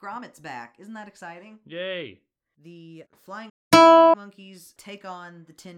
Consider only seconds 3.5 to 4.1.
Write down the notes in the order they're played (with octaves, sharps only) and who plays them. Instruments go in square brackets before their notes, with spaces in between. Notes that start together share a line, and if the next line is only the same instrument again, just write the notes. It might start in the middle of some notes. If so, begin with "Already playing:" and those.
[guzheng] E4